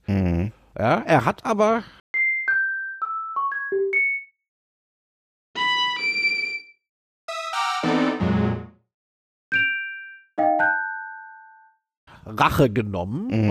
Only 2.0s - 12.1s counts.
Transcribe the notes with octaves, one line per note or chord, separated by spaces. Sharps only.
C7
G6
E6
C#6
G#6
G4
C#7
B5
D7
E5 D#6 E6
F#5 G5 A#5 D6 E6 F6
E3 B3 C4 D#4 A4 D5
F2 A#2 F#3 G#3
G6 D7 F7
D#4 D#5 F5 G5
A5 F#6 G6